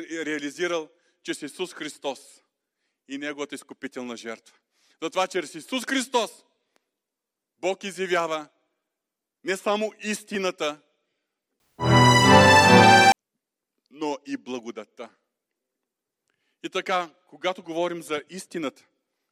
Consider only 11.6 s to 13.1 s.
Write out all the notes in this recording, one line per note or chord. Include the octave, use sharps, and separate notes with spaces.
E2 B2 G3 B5
G2 D3 G3 C4 A5
A2 F#3 B3 G5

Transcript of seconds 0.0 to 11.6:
реализирал чрез Исус Христос и Неговата изкупителна жертва. Затова чрез Исус Христос Бог изявява не само истината,